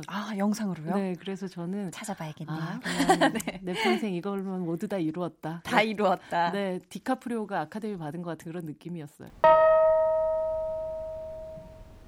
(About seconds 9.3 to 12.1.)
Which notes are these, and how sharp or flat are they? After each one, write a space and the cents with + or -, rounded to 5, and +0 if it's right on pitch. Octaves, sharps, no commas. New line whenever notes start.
D#5 +35 A#5 +0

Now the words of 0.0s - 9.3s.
아 영상으로요? 네, 그래서 저는 찾아봐야겠네요. 아, 그냥 내 평생 이걸만 모두 다 이루었다. 다 이루었다. 네, 디카프리오가 아카데미 받은 것 같은 그런 느낌이었어요.